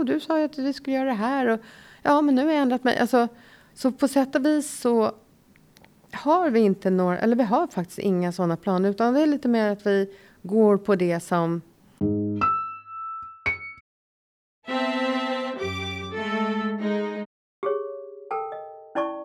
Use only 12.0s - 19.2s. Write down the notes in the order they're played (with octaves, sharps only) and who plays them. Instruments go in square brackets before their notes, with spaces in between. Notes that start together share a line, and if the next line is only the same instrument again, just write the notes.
[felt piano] G#2
E6
C#7
[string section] B3 C4 E5 A5
F#2 G4 D6
G#3 A3 A4
G#3 D#4
[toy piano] G4 G#4 C#5
A4 A#4 G5 A5
D#5
C#4 E4 D5 A5 C#6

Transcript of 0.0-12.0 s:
Du sa ju att vi skulle göra det här. Och, ja, men nu har jag ändrat mig. Alltså, så på sätt och vis så har vi inte några, eller vi har faktiskt inga sådana planer. Utan det är lite mer att vi går på det som,